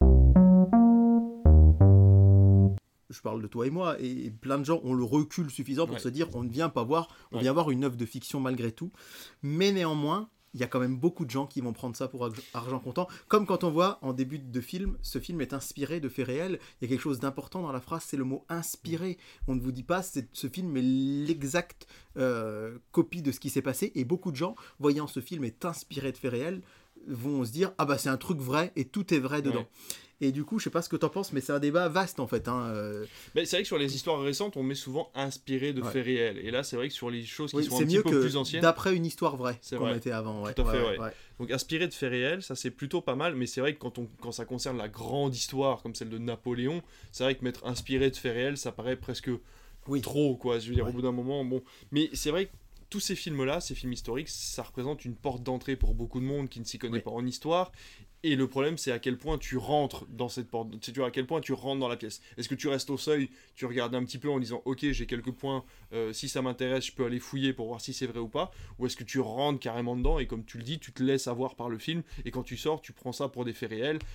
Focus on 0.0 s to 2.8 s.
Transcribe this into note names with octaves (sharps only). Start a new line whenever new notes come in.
C2
F#3
A#3
D#2
G2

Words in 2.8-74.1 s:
je parle de toi et moi, et plein de gens ont le recul suffisant pour Ouais. se dire on ne vient pas voir, on Ouais. vient voir une œuvre de fiction malgré tout. Mais néanmoins, il y a quand même beaucoup de gens qui vont prendre ça pour arg- argent comptant. Comme quand on voit en début de film, ce film est inspiré de faits réels. Il y a quelque chose d'important dans la phrase, c'est le mot inspiré. On ne vous dit pas, ce film est l'exacte euh, copie de ce qui s'est passé. Et beaucoup de gens, voyant ce film est inspiré de faits réels, vont se dire ah bah c'est un truc vrai et tout est vrai dedans. Ouais. Et du coup, je sais pas ce que t'en penses, mais c'est un débat vaste en fait. hein, Mais c'est vrai que sur les histoires récentes, on met souvent inspiré de Ouais. faits réels. Et là, c'est vrai que sur les choses qui oui, sont un petit peu que plus anciennes, d'après une histoire vraie C'est qu'on mettait avant. Ouais, Tout à fait, ouais, donc inspiré de faits réels, ça c'est plutôt pas mal. Mais c'est vrai que quand, on, quand ça concerne la grande histoire, comme celle de Napoléon, c'est vrai que mettre inspiré de faits réels, ça paraît presque Oui. trop, quoi. Je veux dire, au bout d'un moment, bon. Mais c'est vrai que tous ces films-là, ces films historiques, ça représente une porte d'entrée pour beaucoup de monde qui ne s'y connaît Oui. pas en histoire. Et le problème, c'est à quel point tu rentres dans cette porte, c'est tu vois, à quel point tu rentres dans la pièce. Est-ce que tu restes au seuil, tu regardes un petit peu en disant, ok, j'ai quelques points, euh, si ça m'intéresse, je peux aller fouiller pour voir si c'est vrai ou pas, ou est-ce que tu rentres carrément dedans et comme tu le dis, tu te laisses avoir par le film et quand tu sors, tu prends ça pour des faits réels